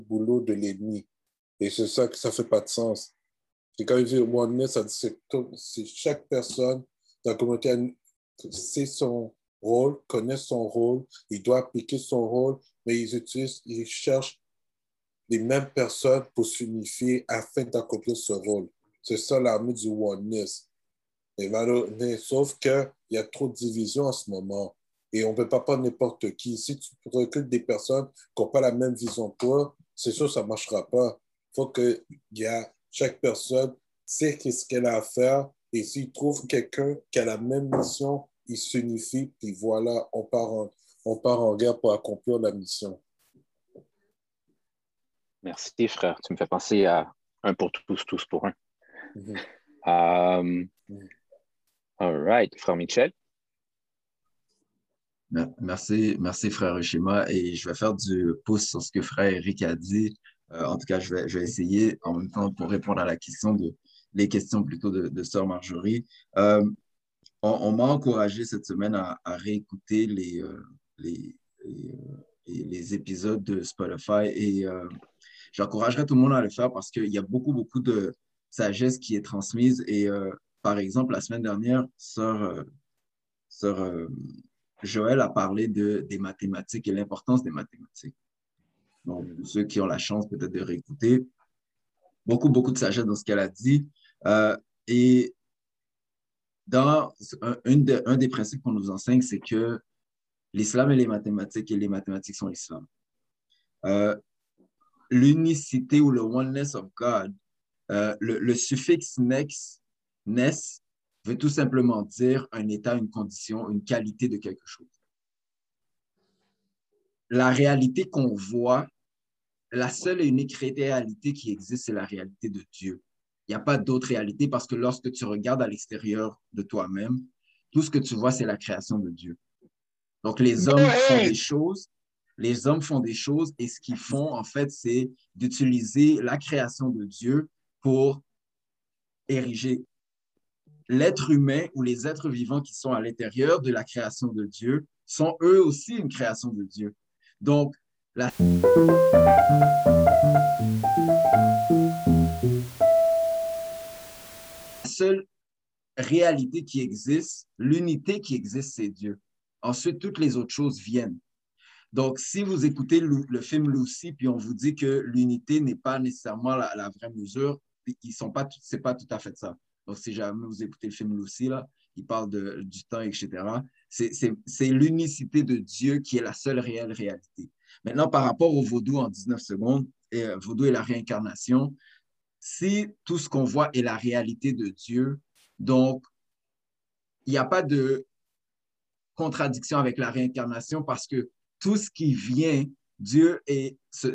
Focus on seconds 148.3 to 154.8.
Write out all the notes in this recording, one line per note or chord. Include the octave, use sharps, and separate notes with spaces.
F2
B4
E3
C5
E2 D5
G5
F5
D3
F5
E2 D5
F5
E5
D3
F5
A2
G5
E3
E5
G5
A2 F5
E3
E2
B2
E5